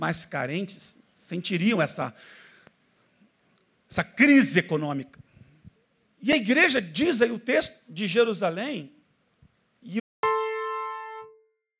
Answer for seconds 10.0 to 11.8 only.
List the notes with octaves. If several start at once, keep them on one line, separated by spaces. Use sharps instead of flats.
A4 C6